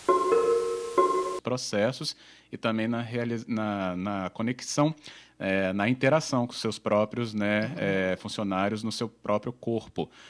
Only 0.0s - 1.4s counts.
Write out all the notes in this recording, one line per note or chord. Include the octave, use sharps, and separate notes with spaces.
F#4
A#4
F#4